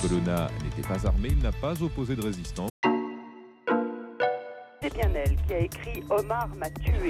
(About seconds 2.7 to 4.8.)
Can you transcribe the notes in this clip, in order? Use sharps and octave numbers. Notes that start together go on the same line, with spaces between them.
A#3 D4 F#4 A#5 B6
A#3 D4 F4 A#4 B4
B4 D5 F#5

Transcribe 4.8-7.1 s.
C'est bien elle qui a écrit Omar m'a tué.